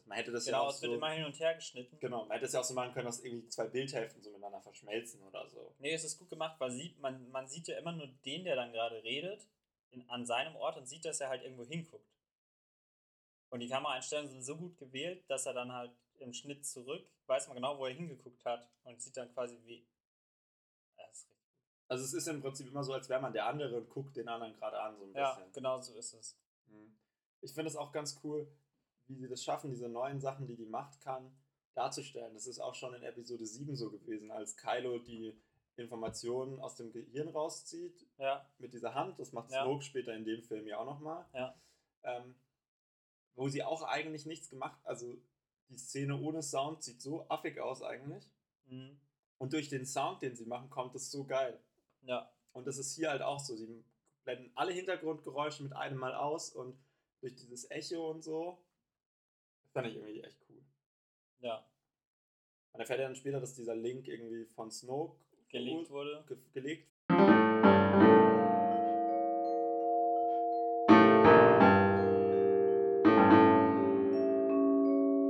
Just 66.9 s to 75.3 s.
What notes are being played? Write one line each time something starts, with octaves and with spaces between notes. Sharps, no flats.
F3
G3
A2 A3 E4
G2 G3 C#5
G3
A2 A3 A#4
F5
E4
C#5
A#4
F5
E4
A#4
A2 A3 G4
A#1 A#2 E4
G2 E4
A#4
G4
E4
A2 C#4
G2
A2
C#5
G4
E5
C#4
C#5